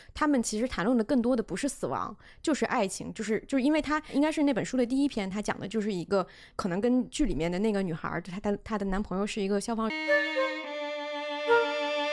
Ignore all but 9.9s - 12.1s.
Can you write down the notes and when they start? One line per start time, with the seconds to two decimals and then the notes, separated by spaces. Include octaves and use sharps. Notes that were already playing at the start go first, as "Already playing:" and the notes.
Already playing: D#4
10.08 D5
10.36 C5
10.64 D4
11.48 A#4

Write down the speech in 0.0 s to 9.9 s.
他们其实谈论的更多的不是死亡，就是爱情，就是就是因为他应该是那本书的第一篇，他讲的就是一个可能跟剧里面的那个女孩，她她她的男朋友是一个消防。